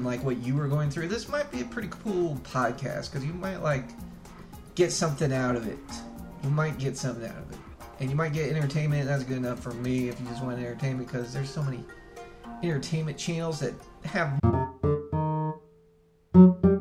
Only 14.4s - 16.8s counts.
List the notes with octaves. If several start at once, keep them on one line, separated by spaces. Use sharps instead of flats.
A#2
C3
D3
D#3
F#3
G3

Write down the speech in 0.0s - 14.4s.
like what you were going through, this might be a pretty cool podcast because you might like get something out of it. You might get something out of it and you might get entertainment. That's good enough for me if you just want entertainment because there's so many entertainment channels that have